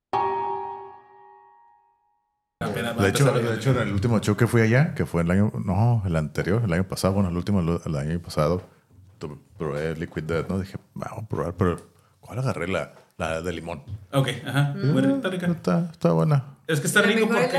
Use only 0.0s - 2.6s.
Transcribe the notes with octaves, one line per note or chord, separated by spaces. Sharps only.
G4 G#5 A#5 C#6